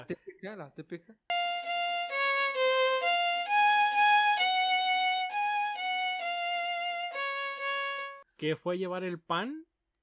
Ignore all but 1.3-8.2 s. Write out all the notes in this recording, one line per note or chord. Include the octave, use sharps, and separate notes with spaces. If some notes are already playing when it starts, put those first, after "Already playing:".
Already playing: F5
F5
C#5
C5
F5
G#5
G#5
F#5
G#5
F#5
F5
C#5
C#5